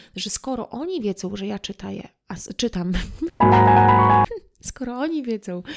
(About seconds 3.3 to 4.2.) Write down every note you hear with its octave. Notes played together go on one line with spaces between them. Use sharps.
G#2 F#3 A#3 G#5 B5
F#5 A#5
G#5
F#5 A#5
B5
C#6
G#5